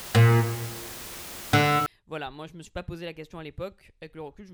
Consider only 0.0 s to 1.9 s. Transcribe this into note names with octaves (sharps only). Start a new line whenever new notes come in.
A#2
D3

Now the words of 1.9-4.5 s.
Voilà, moi je me suis pas posé la question à l'époque, avec le recul, je